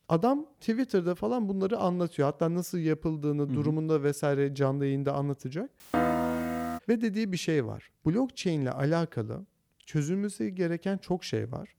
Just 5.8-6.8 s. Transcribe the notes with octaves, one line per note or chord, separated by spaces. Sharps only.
E2 B3 D#4 F5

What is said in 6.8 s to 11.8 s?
Ve dediği bir şey var. Blockchain ile alakalı çözülmesi gereken çok şey var.